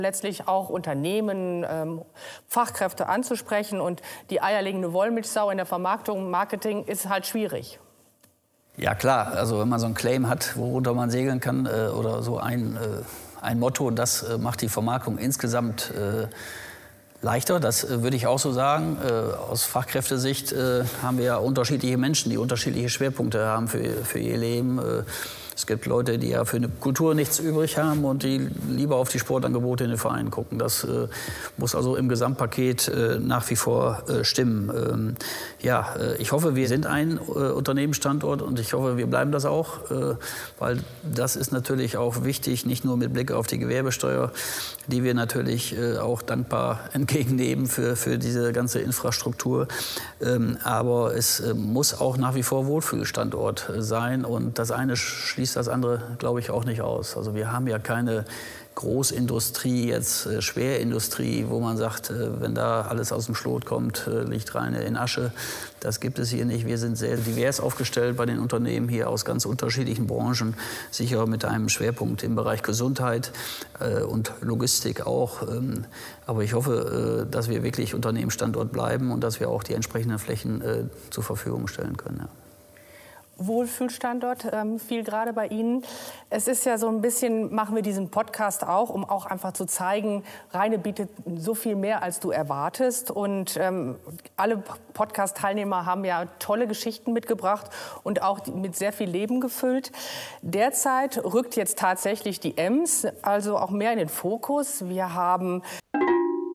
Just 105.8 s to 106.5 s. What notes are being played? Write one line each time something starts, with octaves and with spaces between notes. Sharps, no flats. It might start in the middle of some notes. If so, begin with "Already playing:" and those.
D4
F#4
F4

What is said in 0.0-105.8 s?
letztlich auch Unternehmen, ähm, Fachkräfte anzusprechen und die eierlegende Wollmilchsau in der Vermarktung, Marketing ist halt schwierig. Ja klar, also wenn man so einen Claim hat, worunter man segeln kann äh, oder so ein, äh, ein Motto, das äh, macht die Vermarktung insgesamt äh, leichter. Das äh, würde ich auch so sagen. Äh, aus Fachkräftesicht haben wir ja unterschiedliche Menschen, die unterschiedliche Schwerpunkte haben für, für ihr Leben. Es gibt Leute, die ja für eine Kultur nichts übrig haben und die lieber auf die Sportangebote in den Vereinen gucken. Das äh, muss also im Gesamtpaket äh, nach wie vor äh, stimmen. Ähm, ja, äh, ich hoffe, wir sind ein äh, Unternehmensstandort und ich hoffe, wir bleiben das auch, äh, weil das ist natürlich auch wichtig, nicht nur mit Blick auf die Gewerbesteuer, die wir natürlich auch dankbar entgegennehmen für, für diese ganze Infrastruktur. Ähm, aber es muss auch nach wie vor Wohlfühlstandort sein und das eine schließt schließt das andere, glaube ich, auch nicht aus. Also wir haben ja keine Großindustrie, jetzt äh, Schwerindustrie, wo man sagt, äh, wenn da alles aus dem Schlot kommt, äh, liegt rein in Asche. Das gibt es hier nicht. Wir sind sehr divers aufgestellt bei den Unternehmen hier aus ganz unterschiedlichen Branchen, sicher mit einem Schwerpunkt im Bereich Gesundheit äh, und Logistik auch. Ähm, aber ich hoffe, äh, dass wir wirklich Unternehmensstandort bleiben und dass wir auch die entsprechenden Flächen äh, zur Verfügung stellen können. Ja. Wohlfühlstandort ähm, fiel gerade bei Ihnen. Es ist ja so ein bisschen, machen wir diesen Podcast auch, um auch einfach zu zeigen, Rheine bietet so viel mehr, als du erwartest. Und ähm, alle Podcast-Teilnehmer haben ja tolle Geschichten mitgebracht und auch mit sehr viel Leben gefüllt. Derzeit rückt jetzt tatsächlich die Ems, also auch mehr in den Fokus. Wir haben